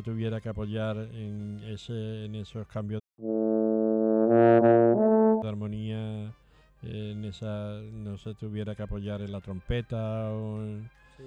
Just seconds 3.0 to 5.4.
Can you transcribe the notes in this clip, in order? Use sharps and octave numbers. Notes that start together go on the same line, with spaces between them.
A2
A#2
A#2
A3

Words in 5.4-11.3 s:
de armonía, en esa, no se tuviera que apoyar en la trompeta o en-